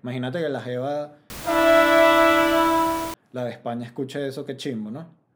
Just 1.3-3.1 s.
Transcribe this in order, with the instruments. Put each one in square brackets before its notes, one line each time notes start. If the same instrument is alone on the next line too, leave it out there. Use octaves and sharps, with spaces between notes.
[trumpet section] D4 E5 [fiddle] E4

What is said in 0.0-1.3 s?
imagínate que la Jeva,